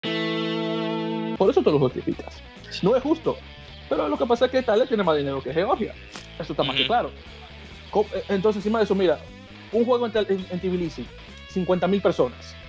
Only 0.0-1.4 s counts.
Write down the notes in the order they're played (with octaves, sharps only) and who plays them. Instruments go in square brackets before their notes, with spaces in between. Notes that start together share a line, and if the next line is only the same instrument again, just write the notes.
[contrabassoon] E3 [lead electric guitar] A3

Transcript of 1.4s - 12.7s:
por eso tú lo justificas. No es justo. Pero lo que pasa es que Italia tiene más dinero que Georgia. Eso está más que claro. Eh, entonces, encima de eso, mira, un juego en, en, Tbilisi, 50 mil personas.